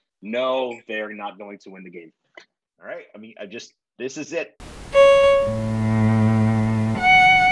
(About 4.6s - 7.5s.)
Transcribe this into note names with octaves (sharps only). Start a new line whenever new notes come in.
C#5
A2
F#5